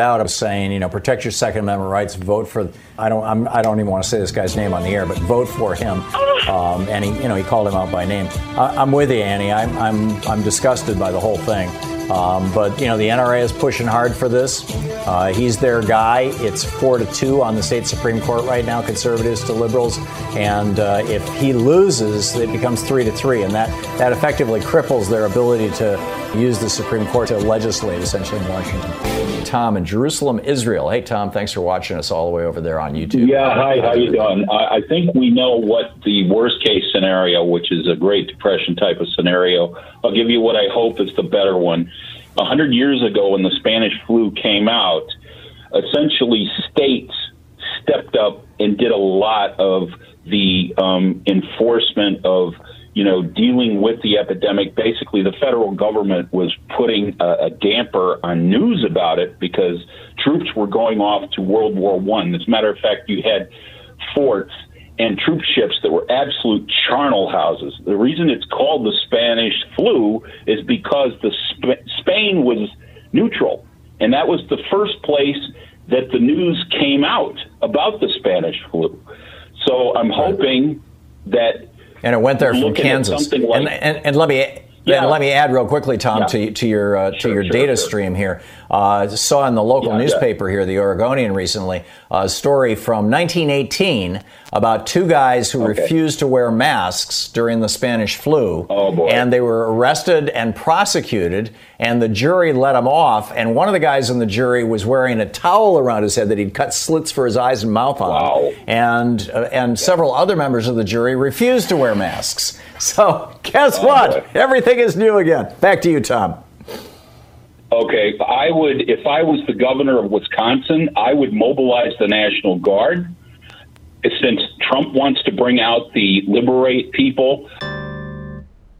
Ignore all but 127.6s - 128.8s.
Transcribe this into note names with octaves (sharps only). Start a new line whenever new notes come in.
D2 G3 C5 D5 A6